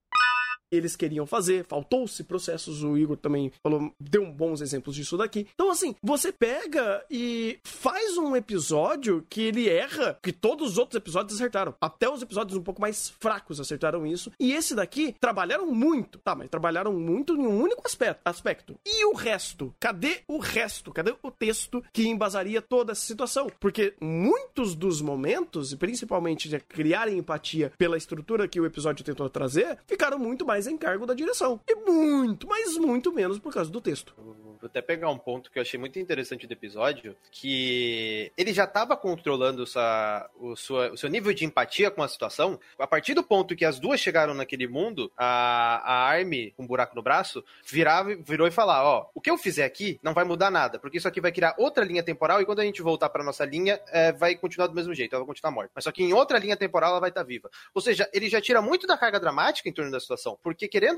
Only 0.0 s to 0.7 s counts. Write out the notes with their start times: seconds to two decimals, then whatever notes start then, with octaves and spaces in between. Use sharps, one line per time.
0.12 B5
0.15 D#6
0.18 E7
0.20 F#6
0.23 A6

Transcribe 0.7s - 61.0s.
eles queriam fazer, faltou-se processos, o Igor também falou, deu bons exemplos disso daqui. Então, assim, você pega e faz um episódio que ele erra, que todos os outros episódios acertaram. Até os episódios um pouco mais fracos acertaram isso. E esse daqui trabalharam muito. Tá, mas trabalharam muito em um único aspecto. aspecto. E o resto? Cadê o resto? Cadê o texto que embasaria toda essa situação? Porque muitos dos momentos, e principalmente de criar empatia pela estrutura que o episódio tentou trazer, ficaram muito mais em cargo da direção. E muito, mas muito menos por causa do texto. Vou até pegar um ponto que eu achei muito interessante do episódio, que ele já estava controlando sua, o, sua, o seu nível de empatia com a situação. A partir do ponto que as duas chegaram naquele mundo, a, a Army, com um buraco no braço, virava, virou e falar: Ó, o que eu fizer aqui não vai mudar nada, porque isso aqui vai criar outra linha temporal e quando a gente voltar para nossa linha, é, vai continuar do mesmo jeito, ela vai continuar morta. Mas só que em outra linha temporal ela vai estar tá viva. Ou seja, ele já tira muito da carga dramática em torno da situação, porque querendo